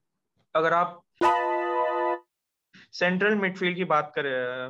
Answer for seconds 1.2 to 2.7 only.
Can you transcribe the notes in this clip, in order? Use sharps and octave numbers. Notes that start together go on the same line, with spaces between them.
F4 B4 D#5 A5 B5